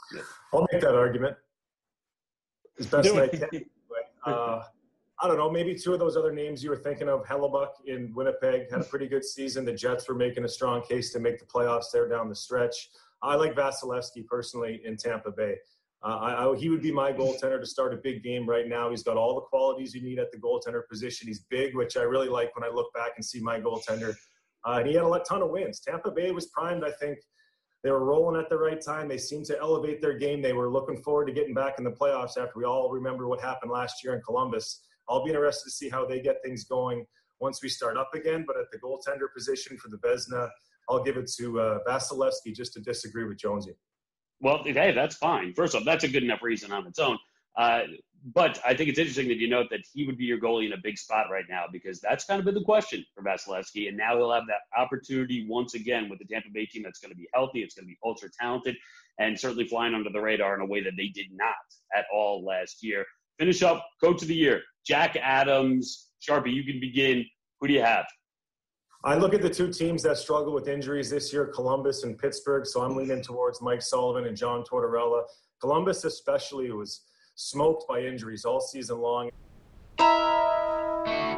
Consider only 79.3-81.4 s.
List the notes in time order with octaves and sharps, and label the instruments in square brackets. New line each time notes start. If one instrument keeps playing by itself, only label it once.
[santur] E4 [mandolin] A#4 E5 [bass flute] D#5 [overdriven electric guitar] A#5
[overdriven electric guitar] A3 F#4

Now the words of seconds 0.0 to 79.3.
I'll make that argument as best I can. Uh, I don't know. Maybe two of those other names you were thinking of, Hellebuyck in Winnipeg had a pretty good season. The Jets were making a strong case to make the playoffs there down the stretch. I like Vasilevskiy personally in Tampa Bay. Uh, I, he would be my goaltender to start a big game right now. He's got all the qualities you need at the goaltender position. He's big, which I really like when I look back and see my goaltender. Uh, and he had a ton of wins. Tampa Bay was primed, I think. They were rolling at the right time. They seemed to elevate their game. They were looking forward to getting back in the playoffs after we all remember what happened last year in Columbus. I'll be interested to see how they get things going once we start up again. But at the goaltender position for the Vezina, I'll give it to uh, Vasilevskiy just to disagree with Jonesy. Well, hey, that's fine. First off, that's a good enough reason on its own. Uh, but I think it's interesting that you note that he would be your goalie in a big spot right now because that's kind of been the question for Vasilevskiy. And now he'll have that opportunity once again with the Tampa Bay team that's going to be healthy, it's going to be ultra talented, and certainly flying under the radar in a way that they did not at all last year. Finish up, coach of the year, Jack Adams. Sharpie, you can begin. Who do you have? I look at the two teams that struggle with injuries this year, Columbus and Pittsburgh. So I'm leaning towards Mike Sullivan and John Tortorella. Columbus, especially, was smoked by injuries all season long.